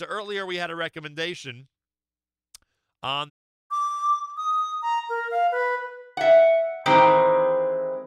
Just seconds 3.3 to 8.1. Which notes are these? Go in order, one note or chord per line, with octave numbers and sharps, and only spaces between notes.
D6
D#6
A#5
A#4
F5
B4
E5 F#5
D#3 E3 G#3 C4 D#4 G4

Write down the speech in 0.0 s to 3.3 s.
so earlier we had a recommendation on